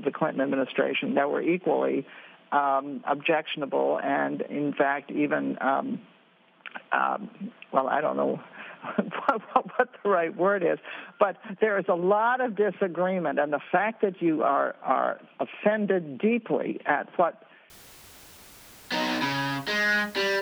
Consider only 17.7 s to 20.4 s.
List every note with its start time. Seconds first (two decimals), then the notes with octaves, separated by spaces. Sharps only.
18.92 B3 D#4
19.22 C#3
19.68 G#3
20.16 G3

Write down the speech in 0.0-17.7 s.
the Clinton administration that were equally um, objectionable and, in fact, even, um, um, well, I don't know what the right word is, but there is a lot of disagreement, and the fact that you are are offended deeply at what